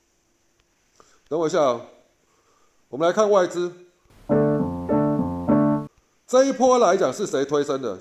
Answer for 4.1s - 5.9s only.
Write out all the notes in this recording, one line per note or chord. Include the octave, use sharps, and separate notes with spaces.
D3 A3 D4 A4
F2
D3 A3 D4 A4
F2
D3 A3 D4 A4